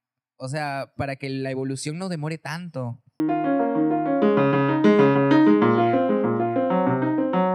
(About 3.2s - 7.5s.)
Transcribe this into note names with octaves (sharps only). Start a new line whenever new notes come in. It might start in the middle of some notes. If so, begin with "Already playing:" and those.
Already playing: D#3
F4
C#4
A#3
D#3
F4
C#4
G#3
C#3
C#3
D#4
G#3
C#3
C#3
D#4
G#3
A#2
F4
C4
G#3
A#2
F4
C4
F#3
C3
D#4
C4
F#3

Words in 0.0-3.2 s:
o sea, para que la evolución no demore tanto.